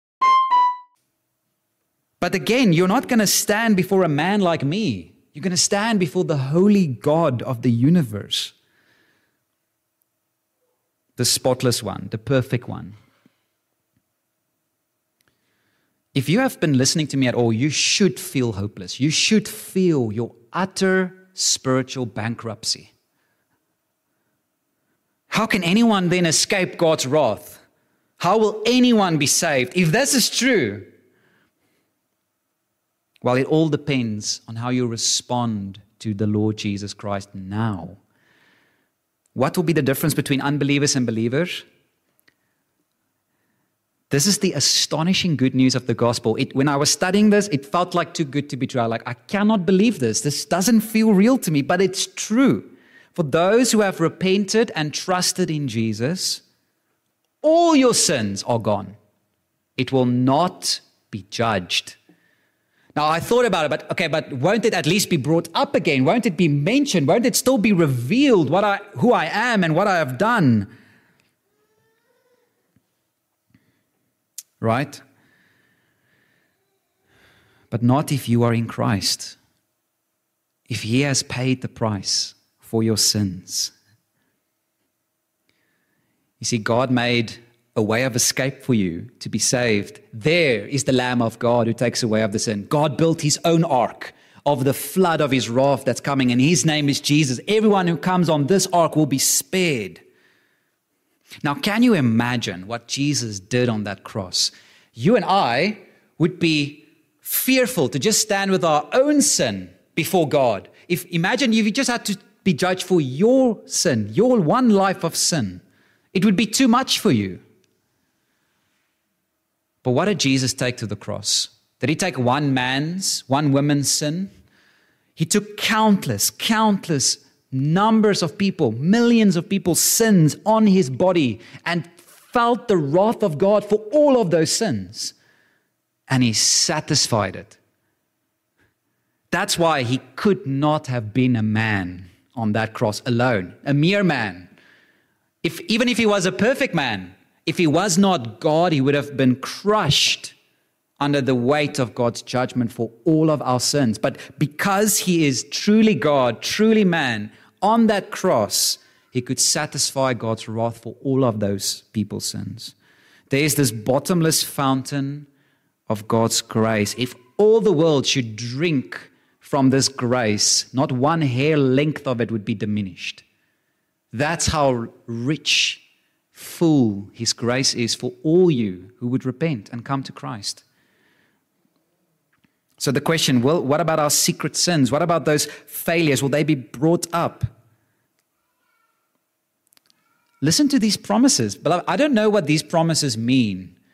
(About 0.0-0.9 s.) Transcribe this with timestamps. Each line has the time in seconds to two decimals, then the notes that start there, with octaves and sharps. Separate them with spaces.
0.22 C6
0.51 B5